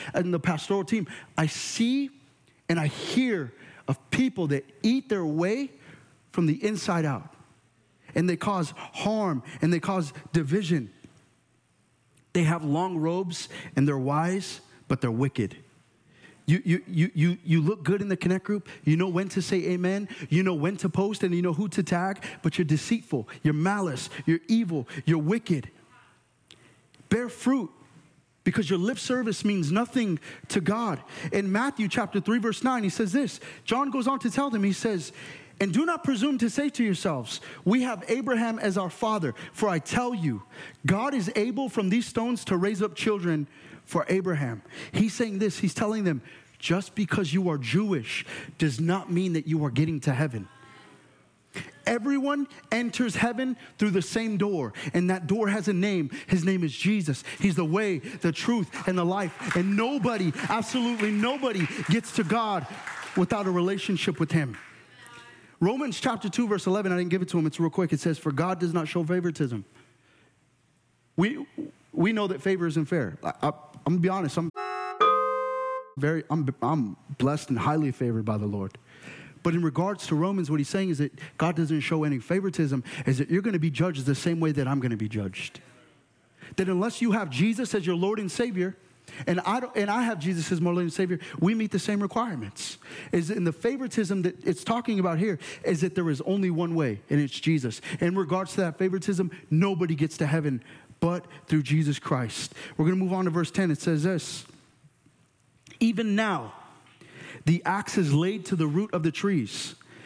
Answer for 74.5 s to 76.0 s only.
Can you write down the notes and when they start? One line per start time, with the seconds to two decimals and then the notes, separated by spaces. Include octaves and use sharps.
74.56 F#4 G#4 E6
75.00 A4 C5 D#6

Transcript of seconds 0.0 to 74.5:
in the pastoral team, I see and I hear of people that eat their way from the inside out and they cause harm and they cause division. They have long robes and they're wise, but they're wicked. You, you, you, you, you look good in the connect group. You know when to say amen. You know when to post and you know who to tag, but you're deceitful, you're malice, you're evil, you're wicked. Bear fruit because your lip service means nothing to God. In Matthew chapter 3, verse 9, he says this. John goes on to tell them, he says, and do not presume to say to yourselves, We have Abraham as our father. For I tell you, God is able from these stones to raise up children for Abraham. He's saying this, he's telling them, just because you are Jewish does not mean that you are getting to heaven. Everyone enters heaven through the same door, and that door has a name. His name is Jesus. He's the way, the truth, and the life. And nobody, absolutely nobody, gets to God without a relationship with Him. Romans chapter 2, verse 11, I didn't give it to him, it's real quick. It says, For God does not show favoritism. We, we know that favor isn't fair. I, I, I'm gonna be honest, I'm